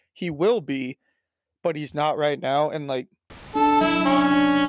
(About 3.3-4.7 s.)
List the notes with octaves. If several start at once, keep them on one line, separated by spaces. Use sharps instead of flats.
D4 A4
F#3 E4
C#4 D4
D4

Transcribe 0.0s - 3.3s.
He will be, but he's not right now. And like,